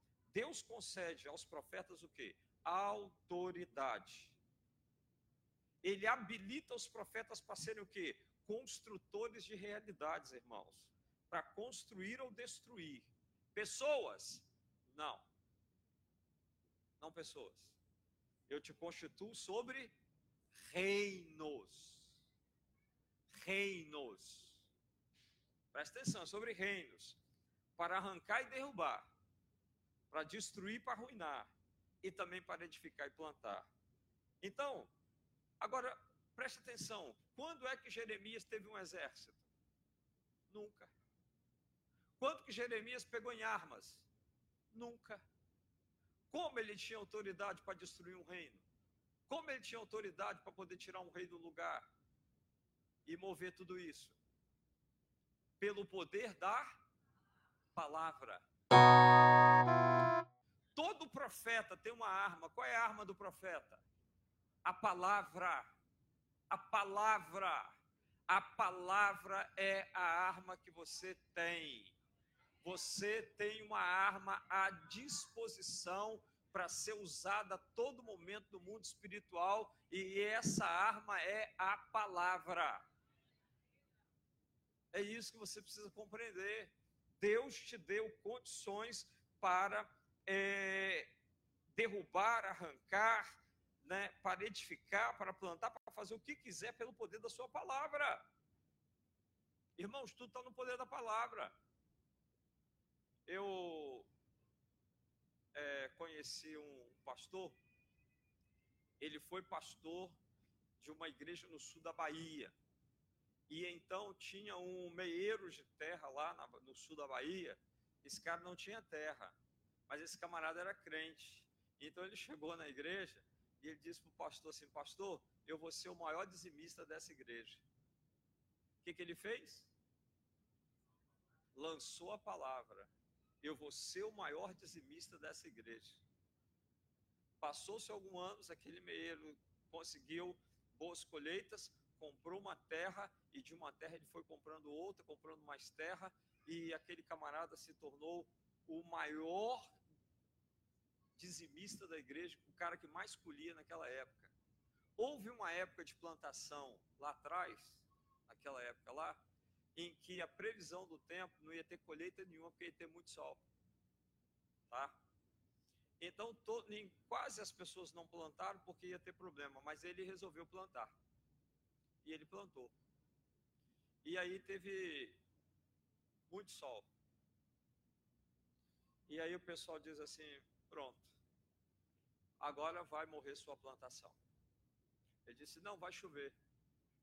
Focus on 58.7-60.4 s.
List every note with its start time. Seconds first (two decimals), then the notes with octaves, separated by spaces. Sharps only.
58.71 B2 D#4 C#5 D#5
59.67 E4 F4